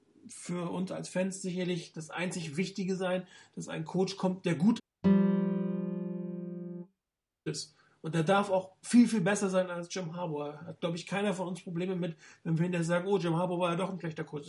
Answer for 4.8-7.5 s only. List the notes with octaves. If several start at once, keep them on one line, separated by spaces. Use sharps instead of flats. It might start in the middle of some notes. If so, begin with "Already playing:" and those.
F3 G3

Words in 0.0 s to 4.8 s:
für uns als Fans sicherlich das einzig Wichtige sein, dass ein Coach kommt, der gut